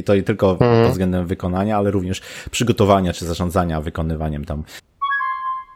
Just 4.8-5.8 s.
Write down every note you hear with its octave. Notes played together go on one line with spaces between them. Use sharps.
C#6
G#6
C6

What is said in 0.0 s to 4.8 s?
I to nie tylko mhm. pod względem wykonania, ale również przygotowania czy zarządzania wykonywaniem tam,